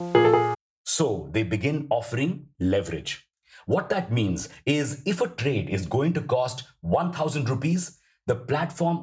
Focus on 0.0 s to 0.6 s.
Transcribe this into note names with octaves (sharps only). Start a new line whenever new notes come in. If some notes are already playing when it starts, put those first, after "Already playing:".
Already playing: F3
A#2 G#4
A4
G#4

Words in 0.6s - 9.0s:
So they begin offering leverage. What that means is if a trade is going to cost 1000 rupees, the platform